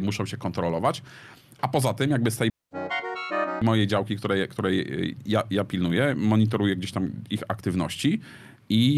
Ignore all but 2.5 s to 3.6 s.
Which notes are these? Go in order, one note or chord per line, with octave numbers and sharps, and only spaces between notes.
F#2 D#3 C#4
F5 F#5 A#5 C6 C#6
F#4 A#4
C#6 E6 F6
G3 D#4 F4 D5 D#5
F#3 C#4 D#4